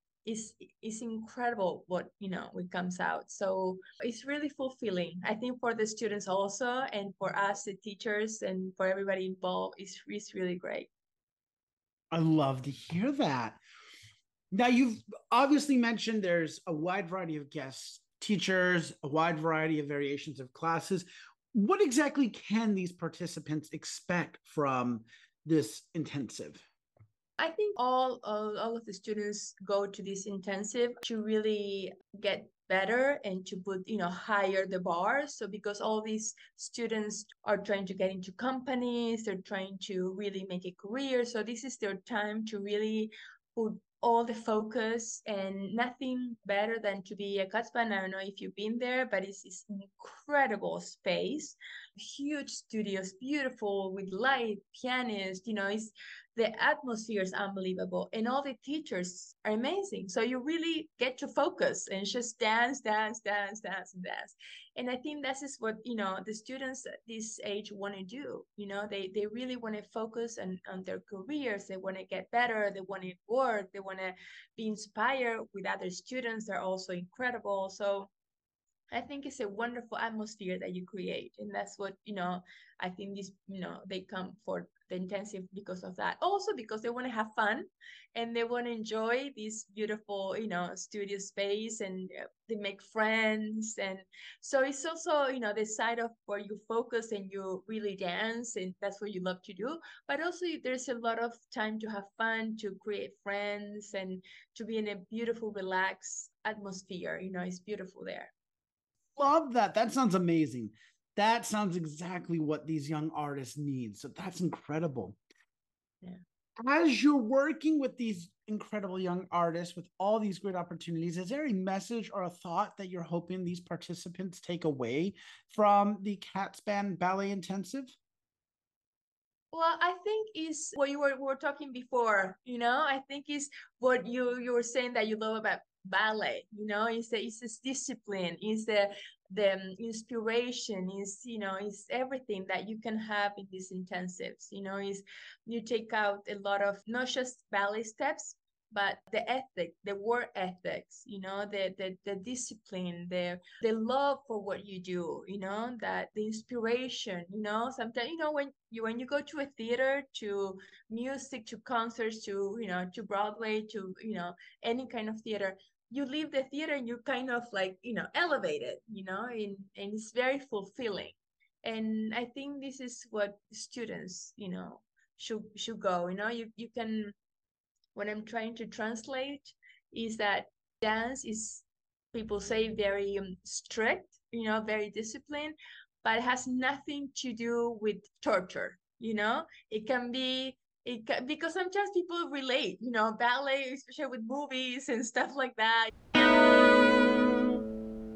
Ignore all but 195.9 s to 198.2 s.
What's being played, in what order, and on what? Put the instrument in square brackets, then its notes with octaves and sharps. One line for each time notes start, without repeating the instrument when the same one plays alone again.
[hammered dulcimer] A2 D#5 [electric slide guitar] B3 [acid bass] D#4 [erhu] B4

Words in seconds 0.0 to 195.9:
is is incredible what you know what comes out. So it's really fulfilling. I think for the students also and for us the teachers and for everybody involved it's, it's really great. I love to hear that. Now you've obviously mentioned there's a wide variety of guests teachers a wide variety of variations of classes. What exactly can these participants expect from this intensive I think all, all all of the students go to this intensive to really get better and to put you know higher the bar. So because all these students are trying to get into companies they're trying to really make a career. So this is their time to really put all the focus and nothing better than to be a Kaatsbaan. I don't know if you've been there, but it's this incredible space, huge studios, beautiful with light, pianist, you know, it's the atmosphere is unbelievable and all the teachers are amazing. So you really get to focus and just dance dance dance dance and dance. And i think this is what you know the students at this age want to do you know? They they really want to focus on, on their careers. They want to get better. They want to work. They want to be inspired with other students. They're also incredible. So I think it's a wonderful atmosphere that you create. And that's what, you know, I think these, you know, they come for the intensive because of that. Also because they want to have fun and they want to enjoy this beautiful, you know, studio space and uh, they make friends. And so it's also, you know, the side of where you focus and you really dance and that's what you love to do. But also there's a lot of time to have fun, to create friends and to be in a beautiful, relaxed atmosphere. You know, it's beautiful there love that. That sounds amazing. That sounds exactly what these young artists need. So that's incredible. Yeah. As you're working with these incredible young artists with all these great opportunities, is there a message or a thought that you're hoping these participants take away from the Kaatsbaan Ballet Intensive? Well, I think is what you were, were talking before, you know, I think is what you you were saying that you love about ballet you know it's the it's this discipline it's the the um, inspiration is you know is everything that you can have in these intensives you know is you take out a lot of not just ballet steps but the ethic the work ethics you know the the, the discipline the the love for what you do you know that the inspiration you know. Sometimes you know when you when you go to a theater to music to concerts to you know to broadway to you know any kind of theater you leave the theater and you kind of like you know elevated you know and, and it's very fulfilling and i think this is what students you know should should go you know you you can what I'm trying to translate is that dance is people say very um, strict, you know, very disciplined, but it has nothing to do with torture. You know, it can be it because sometimes people relate, you know, ballet, especially with movies and stuff like that,